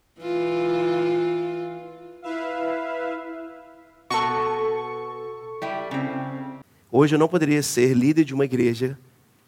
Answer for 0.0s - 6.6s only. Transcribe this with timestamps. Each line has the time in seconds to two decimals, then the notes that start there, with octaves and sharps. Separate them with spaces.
0.21 E3 F4
2.22 E4 B4 E5 F5
4.10 B2 F#4 A4 C#6
5.62 G3 E4 G4
5.91 C#3 C4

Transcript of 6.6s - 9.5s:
hoje eu não poderia ser líder de uma igreja